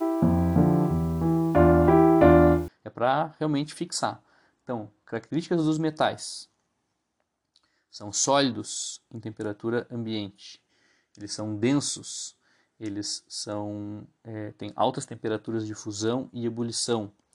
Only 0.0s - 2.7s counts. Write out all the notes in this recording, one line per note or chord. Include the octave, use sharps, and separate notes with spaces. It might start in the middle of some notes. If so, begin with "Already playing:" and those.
Already playing: E4 G4
F2
D3 F3
E2
E3
E2 D4 F4
E3 E4 G4
E2 D4 F4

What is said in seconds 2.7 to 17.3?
É para realmente fixar. Então, características dos metais são sólidos em temperatura ambiente, eles são densos, eles são é, têm altas temperaturas de fusão e ebulição,